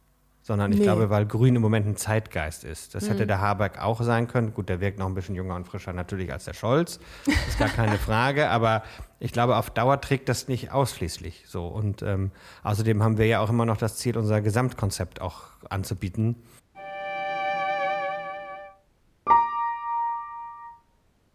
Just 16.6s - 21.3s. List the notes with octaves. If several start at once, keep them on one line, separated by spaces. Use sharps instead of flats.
D5 G5
A#5 D6